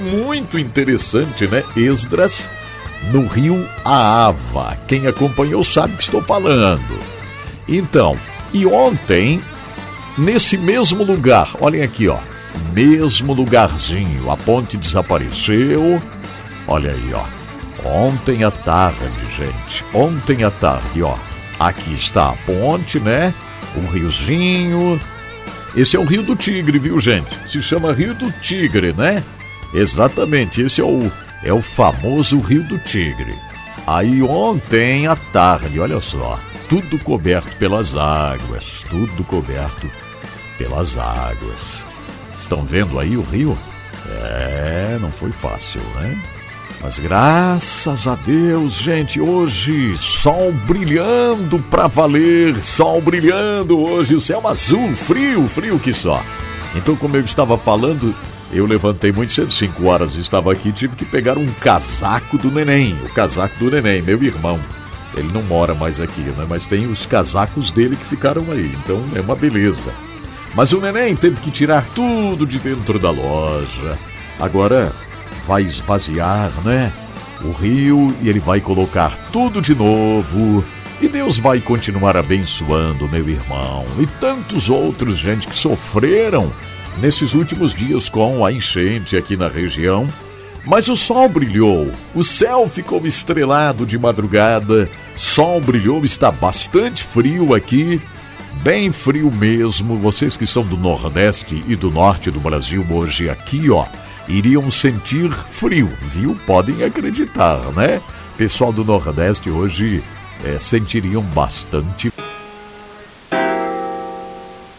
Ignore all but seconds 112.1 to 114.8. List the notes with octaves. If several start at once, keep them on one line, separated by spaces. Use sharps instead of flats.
G#3
F#3 A#3 C4 E4 G4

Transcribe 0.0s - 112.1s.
muito interessante, né? Esdras no rio Aava. Quem acompanhou sabe que estou falando. Então, e ontem, nesse mesmo lugar, olhem aqui, ó, mesmo lugarzinho, a ponte desapareceu. Olha aí, ó. Ontem à tarde, gente, ontem à tarde, ó. Aqui está a ponte, né? O riozinho. Esse é o Rio do Tigre, viu, gente? Se chama Rio do Tigre, né? Exatamente, esse é o é o famoso Rio do Tigre. Aí ontem à tarde, olha só, tudo coberto pelas águas, tudo coberto pelas águas. Estão vendo aí o rio? É, não foi fácil, né? Mas graças a Deus, gente, hoje sol brilhando pra valer, sol brilhando hoje, o céu azul, frio, frio que só. Então, como eu estava falando, eu levantei muito cedo, 5 horas, estava aqui, tive que pegar um casaco do neném, o casaco do neném, meu irmão. Ele não mora mais aqui, né? Mas tem os casacos dele que ficaram aí, então é uma beleza. Mas o neném teve que tirar tudo de dentro da loja. Agora vai esvaziar, né? O rio e ele vai colocar tudo de novo. E Deus vai continuar abençoando meu irmão e tantos outros, gente, que sofreram nesses últimos dias com a enchente aqui na região. Mas o sol brilhou, o céu ficou estrelado de madrugada, sol brilhou, está bastante frio aqui, bem frio mesmo. Vocês que são do Nordeste e do Norte do Brasil hoje aqui, ó, iriam sentir frio, viu? Podem acreditar, né? Pessoal do Nordeste hoje é, sentiriam bastante